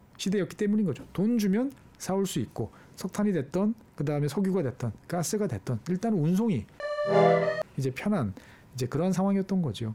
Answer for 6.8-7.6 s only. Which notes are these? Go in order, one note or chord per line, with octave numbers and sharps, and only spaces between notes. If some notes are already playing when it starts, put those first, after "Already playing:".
Already playing: D5
C3 E3 G#3
F5
E5
D#5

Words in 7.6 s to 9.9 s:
이제 편한 이제 그런 상황이었던 거죠.